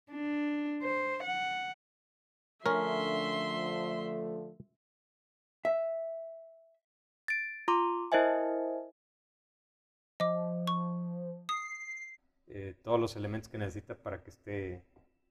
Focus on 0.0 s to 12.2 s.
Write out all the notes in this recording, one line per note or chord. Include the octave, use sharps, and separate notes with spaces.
D4
C5
F#5
D3 F3 A3 C#4 A#4 E5 C6
E5
A6 D7
F4 A#5 C6 D6
E4 A#4 C5 D#5 E5 G#5
F3 D#5 D6
C#6
D#6 C7